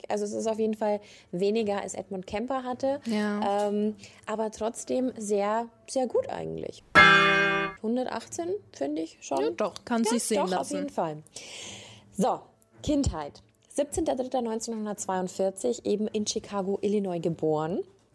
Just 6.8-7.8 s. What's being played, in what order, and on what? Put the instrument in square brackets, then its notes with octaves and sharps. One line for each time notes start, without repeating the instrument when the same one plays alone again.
[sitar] E3 G3 [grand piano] E6 G#6 C7